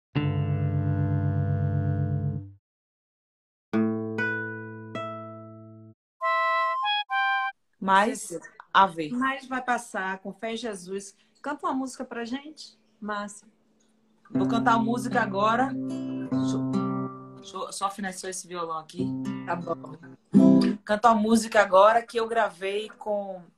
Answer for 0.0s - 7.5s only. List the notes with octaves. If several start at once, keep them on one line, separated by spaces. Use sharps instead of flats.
C#2 G2 D3
A2
B4
E5
E5 C6
G#5
G5 C6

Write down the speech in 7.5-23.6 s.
Mas a ver. Mas vai passar, com fé em Jesus. Canta uma música pra gente, Márcia. Vou cantar a música agora. Deixa eu só finalizar esse violão aqui. Tá bom. Canto a música agora que eu gravei com.